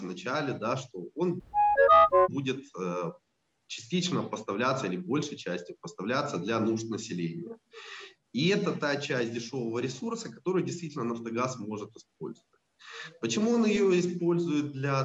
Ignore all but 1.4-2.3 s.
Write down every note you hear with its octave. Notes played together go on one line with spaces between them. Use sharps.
G#5
A#4 C#5 G#6
E5 G#5 D6 D#6
F#4 C#5 C6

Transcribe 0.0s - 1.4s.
в начале, да, что он